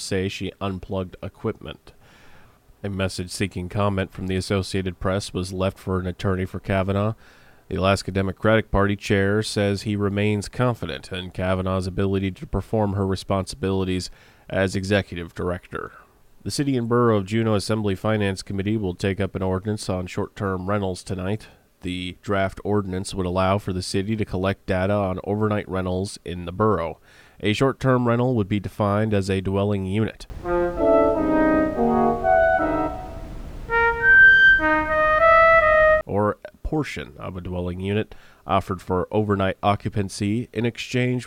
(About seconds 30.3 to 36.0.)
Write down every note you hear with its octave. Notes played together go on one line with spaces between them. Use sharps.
F3
C#4 D4 E4 A4 E5
C#3 G3 C4 D4 D#4
D#3 A#3 F#4 G#4
E5 F#5
D2 G2 D#4 E5
A#4
G6
D#4
D#5
E5
D#5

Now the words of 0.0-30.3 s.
say she unplugged equipment. A message seeking comment from the Associated Press was left for an attorney for Kavanaugh. The Alaska Democratic Party chair says he remains confident in Kavanaugh's ability to perform her responsibilities as executive director. The City and Borough of Juneau Assembly Finance Committee will take up an ordinance on short term rentals tonight. The draft ordinance would allow for the city to collect data on overnight rentals in the borough. A short term rental would be defined as a dwelling unit